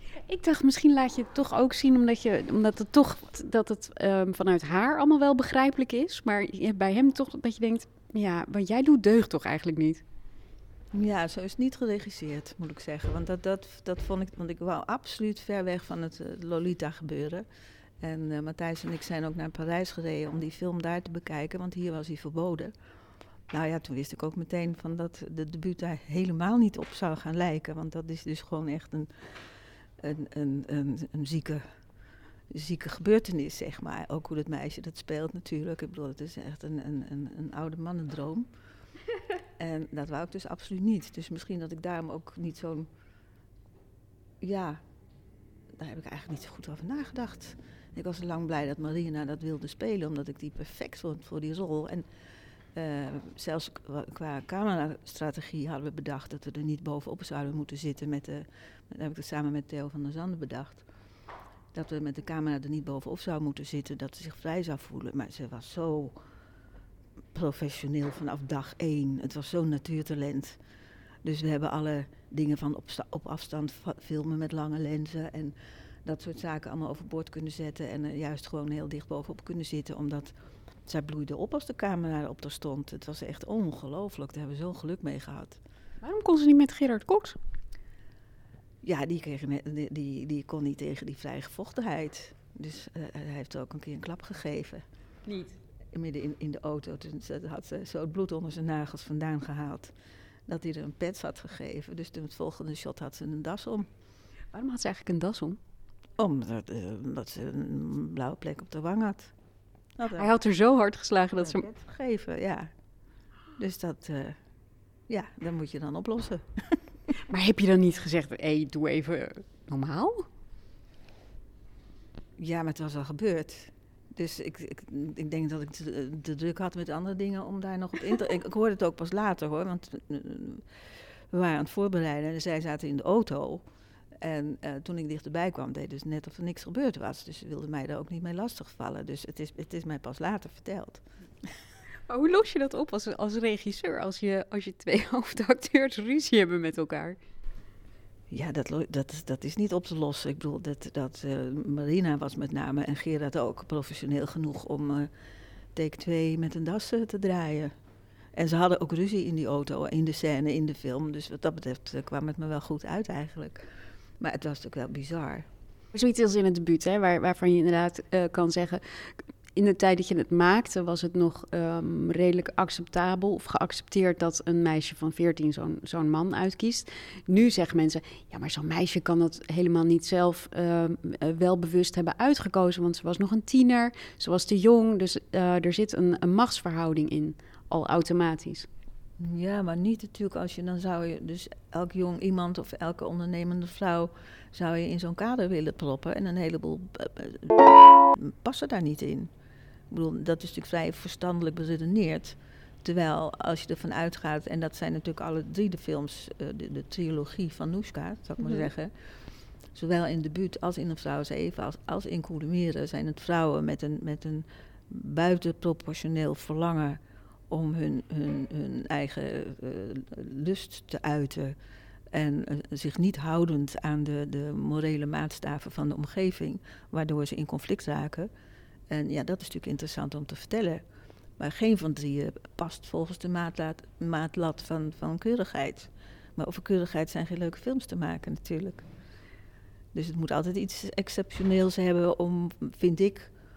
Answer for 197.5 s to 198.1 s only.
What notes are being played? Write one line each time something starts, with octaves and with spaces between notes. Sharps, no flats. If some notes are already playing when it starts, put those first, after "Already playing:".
Already playing: A3 F4
C#4 A#5
B5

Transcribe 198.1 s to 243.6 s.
passen daar niet in. Ik bedoel, dat is natuurlijk vrij verstandelijk beredeneerd. Terwijl als je ervan uitgaat, en dat zijn natuurlijk alle drie de films, eh, de, de trilogie van Noeska, zou ik maar Mhm. zeggen. Zowel in debuut als in een vrouw even als, als in Coulommiers zijn het vrouwen met een, met een buitenproportioneel verlangen om hun, hun, hun eigen eh, lust te uiten. En eh, zich niet houdend aan de, de morele maatstaven van de omgeving, waardoor ze in conflict raken. En ja, dat is natuurlijk interessant om te vertellen. Maar geen van drieën past volgens de maatlaat, maatlat van, van keurigheid. Maar over keurigheid zijn geen leuke films te maken natuurlijk. Dus het moet altijd iets exceptioneels hebben om, vind ik,